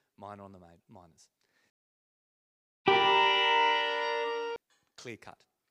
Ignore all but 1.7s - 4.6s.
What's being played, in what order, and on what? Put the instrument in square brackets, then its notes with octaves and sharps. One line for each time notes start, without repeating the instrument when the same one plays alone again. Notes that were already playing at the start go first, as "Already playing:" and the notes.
[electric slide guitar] D4 [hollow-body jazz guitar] G4 [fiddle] A#4 [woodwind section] A#5 B5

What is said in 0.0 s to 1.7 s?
minor on the minors.